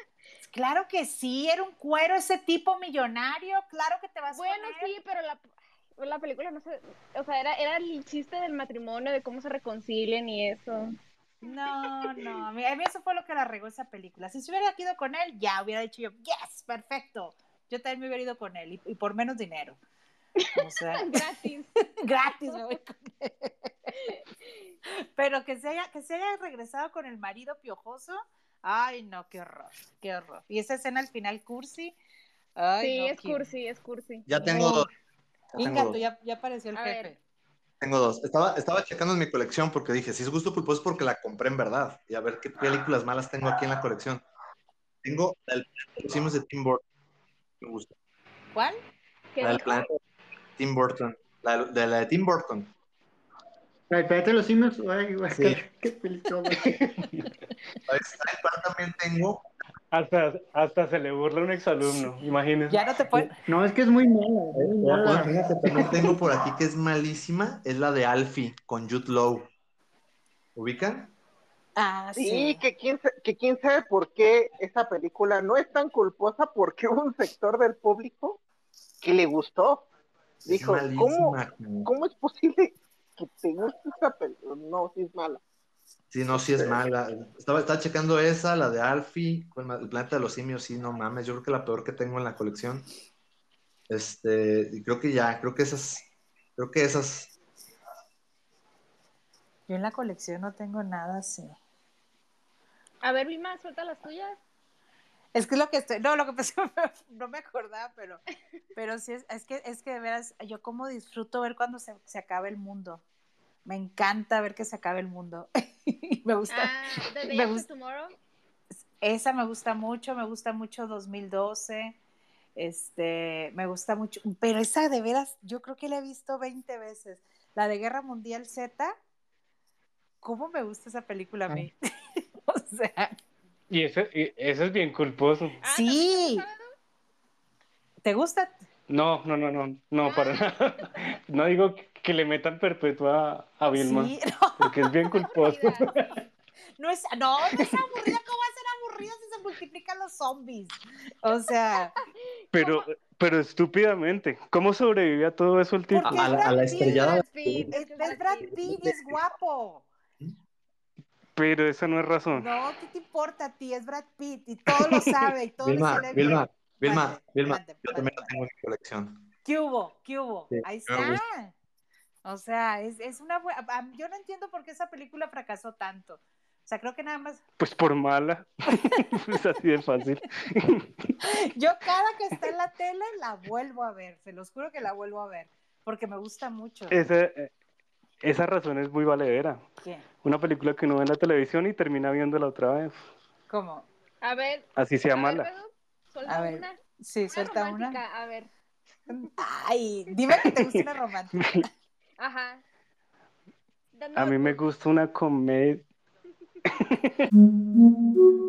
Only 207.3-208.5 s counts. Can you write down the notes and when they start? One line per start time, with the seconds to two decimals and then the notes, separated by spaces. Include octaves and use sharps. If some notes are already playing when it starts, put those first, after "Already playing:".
207.32 G#3
207.74 A#3
208.16 F#4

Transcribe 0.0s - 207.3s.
claro que sí, era un cuero ese tipo millonario, claro que te vas Bueno, con él. sí, pero la, la película no sé, o sea, era, era el chiste del matrimonio, de cómo se reconcilian y eso. No, no, a mí, a mí eso fue lo que la regó esa película. Si se hubiera ido con él, ya hubiera dicho yo, yes, perfecto. Yo también me hubiera ido con él y, y por menos dinero. O sea, Gratis. gratis me voy con él. Pero que se haya, que se haya regresado con el marido piojoso, ay no, qué horror, qué horror. Y esa escena al final cursi, ay sí, no, es cursi, es cursi. Ya tengo dos. ya apareció el A jefe. ver. Tengo dos. Estaba, estaba checando en mi colección porque dije, si es gusto culposo es porque la compré en verdad. Y a ver qué películas malas tengo aquí en la colección. Tengo la del planeta de los simios de Tim Burton. Me gusta. ¿Cuál? ¿Qué La del dijo? planeta de Tim Burton. La de, la de Tim Burton. Planeta de los simios, ay, güey, Sí. qué, qué película. ¿Sabes cuál también tengo? Hasta, hasta se le burla un exalumno, imagínense. Ya no te puedes. No, es que es muy mala, mala. Una que también tengo por aquí que es malísima. Es la de Alfie con Jude Law. ¿Ubican? Ah, Sí, sí. que quién, que quién sabe por qué esa película no es tan culposa porque hubo un sector del público que le gustó. Dijo, es ¿cómo, malísima. ¿cómo es posible que te guste esa película? No, sí es mala. Sí, no, sí es mala. Estaba, estaba checando esa, la de Alfie, con el planeta de los simios, sí, no mames, yo creo que la peor que tengo en la colección. Este, y creo que ya, creo que esas, creo que esas, Yo en la colección no tengo nada así. A ver, Vilma, suelta las tuyas. Es que es lo que estoy, no, lo que pensé, no me acordaba, pero, pero sí es, es que, es que de veras, yo como disfruto ver cuando se, se acaba el mundo. Me encanta ver que se acabe el mundo. me gusta. Ah, The Day me gusta- Tomorrow. Esa me gusta mucho, me gusta mucho 2012. Este, me gusta mucho, pero esa de veras, yo creo que la he visto 20 veces. La de Guerra Mundial Z, ¿cómo me gusta esa película a mí? o sea, Y ese, y ese es bien culposo. Ah, sí. ¿Te gusta? No, no, no, no, no, para nada. No digo que le metan perpetua a Vilma, Sí, no, porque es bien culposo. No es, no, no es aburrida, ¿cómo va a ser aburrida si se multiplican los zombies? O sea, Pero, pero estúpidamente. ¿Cómo sobrevive a todo eso el tipo? A a Brad la estrellada. Brad Pitt, Es, es Brad Pitt es guapo. Pero esa no es razón. No, ¿qué te importa a ti? Es Brad Pitt y todo lo sabe y todo Vilma, bien. Vilma, Vilma, Vilma, yo también la mande. tengo en mi colección. ¿Qué hubo? ¿Qué hubo? Sí, Ahí está. O sea, es, es una buena... Yo no entiendo por qué esa película fracasó tanto. O sea, creo que nada más... Pues por mala. es así de fácil. Yo cada que está en la tele la vuelvo a ver. Se los juro que la vuelvo a ver. Porque me gusta mucho. Esa, eh, esa razón es muy valedera. ¿Qué? Una película que uno ve en la televisión y termina viéndola otra vez. ¿Cómo? A ver, Así sea a ver, mala. Suelta A ver, una. Sí, Una suelta una. A ver. Ay, dime que te gusta una romántica. Ajá. A mí me gusta una comedia.